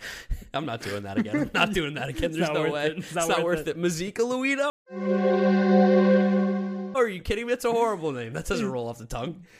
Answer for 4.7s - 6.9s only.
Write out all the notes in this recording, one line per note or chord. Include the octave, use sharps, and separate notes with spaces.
G3 F#4 C5